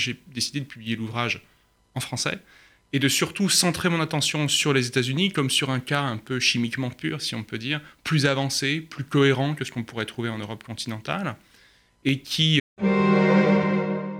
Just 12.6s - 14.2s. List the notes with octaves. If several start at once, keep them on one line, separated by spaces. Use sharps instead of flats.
D#3 G3 D#4 F#4 A#4 C5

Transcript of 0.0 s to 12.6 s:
j'ai décidé de publier l'ouvrage en français, et de surtout centrer mon attention sur les États-Unis comme sur un cas un peu chimiquement pur, si on peut dire, plus avancé, plus cohérent que ce qu'on pourrait trouver en Europe continentale, et qui